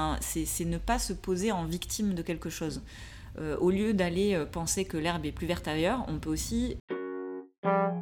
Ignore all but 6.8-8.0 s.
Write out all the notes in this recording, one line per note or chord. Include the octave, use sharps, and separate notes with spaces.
C#4 F#4 A#4
F3 G3 G#4 G5